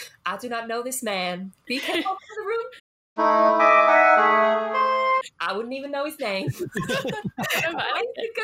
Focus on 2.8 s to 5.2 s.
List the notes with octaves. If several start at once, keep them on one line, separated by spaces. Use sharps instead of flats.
A3 D#4 E4
D#5 E5 G#5 D6
D#4 E5 F#5 G#5
A3 G#4
C5 C6